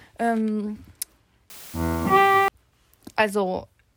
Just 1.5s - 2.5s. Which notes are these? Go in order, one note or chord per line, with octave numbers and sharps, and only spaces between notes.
E2
G4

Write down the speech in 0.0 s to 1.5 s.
Ähm,